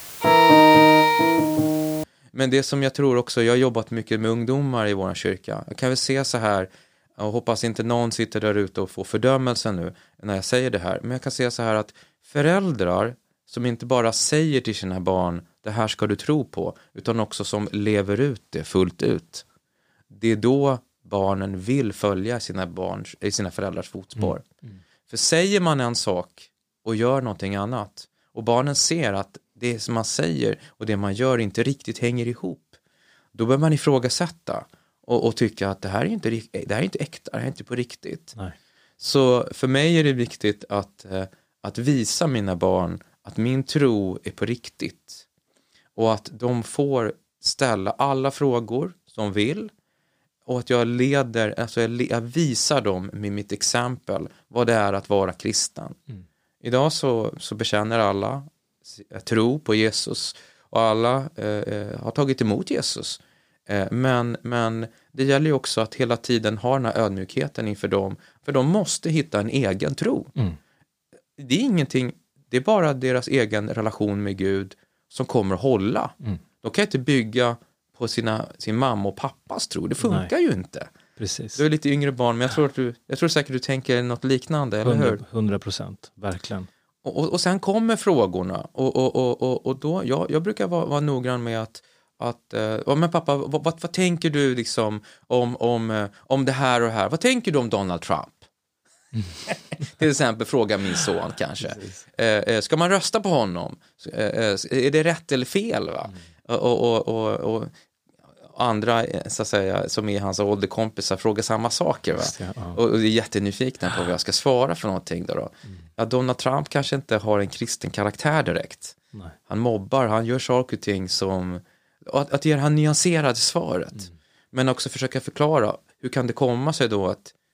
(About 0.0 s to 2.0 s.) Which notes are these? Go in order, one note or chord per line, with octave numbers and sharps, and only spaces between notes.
E3 E4 A#4
D#3 D#4
D#3 D#4
E3 E4
D#3 D#4
D#3 D#4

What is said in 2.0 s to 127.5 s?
Men det som jag tror också, jag har jobbat mycket med ungdomar i vår kyrka. Jag kan väl se så här, och hoppas inte någon sitter där ute och får fördömelse nu när jag säger det här. Men jag kan säga så här att föräldrar som inte bara säger till sina barn det här ska du tro på, utan också som lever ut det fullt ut. Det är då barnen vill följa sina, barns, i sina föräldrars fotspår. För säger man en sak och gör någonting annat och barnen ser att det som man säger och det man gör inte riktigt hänger ihop, då bör man ifrågasätta och, och tycka att det här, är inte, rik- det här är inte äkta, det här är inte på riktigt. Nej. Så för mig är det viktigt att, eh, att visa mina barn att min tro är på riktigt och att de får ställa alla frågor som vill och att jag leder, alltså jag, jag visar dem med mitt exempel vad det är att vara kristen. Idag så, så bekänner alla tro på Jesus och alla eh, eh, har tagit emot Jesus. Eh, men, men det gäller ju också att hela tiden ha den här ödmjukheten inför dem, för de måste hitta en egen tro. Det är ingenting, det är bara deras egen relation med Gud som kommer att hålla. De kan inte bygga på sina, sin mamma och pappas tro, det funkar ju inte. Precis. Du är lite yngre barn, men jag tror, att du, jag tror säkert du tänker något liknande, eller hur? 100 procent, verkligen. Och, och, och sen kommer frågorna och, och, och, och, och då, jag, jag brukar vara, vara noggrann med att, att eh, men pappa, vad, vad, vad tänker du liksom om, om, eh, om det här och det här? Vad tänker du om Donald Trump? Till exempel fråga min son kanske. Eh, eh, ska man rösta på honom? Eh, är det rätt eller fel? Va? Och, och, och, och, andra så att säga, som är hans ålderkompisar frågar samma saker. Va? Just det, ja. Och, och är jättenyfikna på vad jag ska svara för någonting. Då, då. Mm. Ja, Donald Trump kanske inte har en kristen karaktär direkt. Nej. Han mobbar, han gör saker och ting som, att, att ge det här nyanserade svaret. Mm. Men också försöka förklara, hur kan det komma sig då att